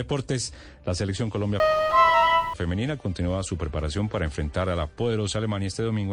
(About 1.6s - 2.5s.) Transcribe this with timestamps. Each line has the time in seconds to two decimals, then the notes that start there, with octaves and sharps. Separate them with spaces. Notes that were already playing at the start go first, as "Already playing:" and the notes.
Already playing: D#5
1.93 E5 C6
2.03 B5
2.14 A#5
2.23 B5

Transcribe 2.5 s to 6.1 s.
femenina continúa su preparación para enfrentar a la poderosa Alemania este domingo